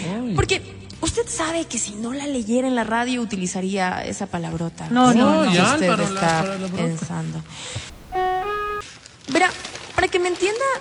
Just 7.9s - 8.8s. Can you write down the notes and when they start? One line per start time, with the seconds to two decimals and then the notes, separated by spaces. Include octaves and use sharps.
8.14 F#4
8.44 G#4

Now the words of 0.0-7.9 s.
porque usted sabe que si no la leyera en la radio utilizaría esa palabrota. No, ¿sí? no, no. ya, usted para la- está para la brota. pensando.